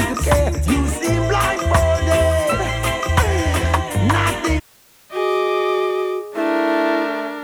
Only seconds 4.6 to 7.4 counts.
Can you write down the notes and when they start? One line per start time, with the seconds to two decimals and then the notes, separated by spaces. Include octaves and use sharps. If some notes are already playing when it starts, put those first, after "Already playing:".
5.13 F#4 G#4 D#5 D6
6.35 A3 D4 E4 A#4